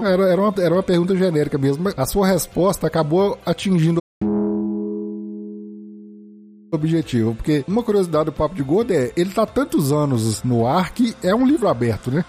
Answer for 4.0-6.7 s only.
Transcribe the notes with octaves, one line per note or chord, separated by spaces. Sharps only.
G#3 E4